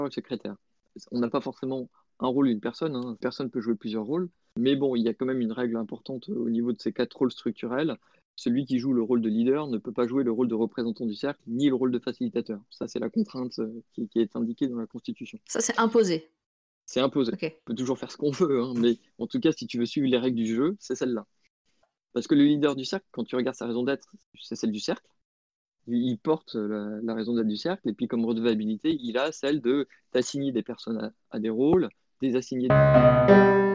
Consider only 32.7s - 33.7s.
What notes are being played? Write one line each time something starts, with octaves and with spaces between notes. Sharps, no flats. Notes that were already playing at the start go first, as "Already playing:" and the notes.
Already playing: C#2
B2
G3